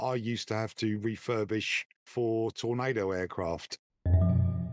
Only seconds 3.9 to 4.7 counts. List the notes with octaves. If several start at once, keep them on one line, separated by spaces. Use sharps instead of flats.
F2
F#2
F3
B2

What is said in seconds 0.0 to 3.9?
I used to have to refurbish for tornado aircraft.